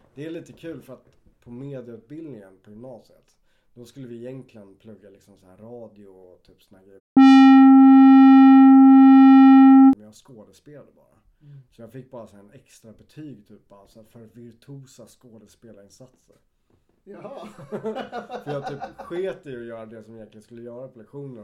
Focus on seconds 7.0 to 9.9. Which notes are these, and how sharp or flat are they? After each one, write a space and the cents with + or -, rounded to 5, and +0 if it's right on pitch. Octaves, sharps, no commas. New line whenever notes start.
C4 +40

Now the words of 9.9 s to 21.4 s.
Men jag skådespelade bara. Mm. Så jag fick bara så en extra betyg typ bara, så här för virtuosa skådespelarinsatser. Jaha. För jag typ sket i att göra det som jag egentligen skulle göra på lektioner